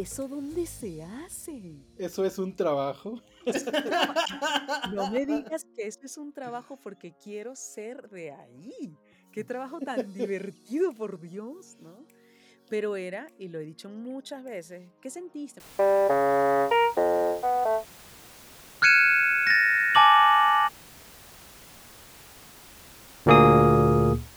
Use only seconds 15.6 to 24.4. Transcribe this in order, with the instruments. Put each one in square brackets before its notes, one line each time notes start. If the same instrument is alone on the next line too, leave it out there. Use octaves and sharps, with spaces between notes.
[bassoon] G3
C#3
A#4
F2
B3
A3
[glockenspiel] F6 F#6 G#6 C#7 D#7 E7
A6 A#6
G#5 A5 D6 F#7
[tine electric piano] D2 A#2 A#3 G#4 D#6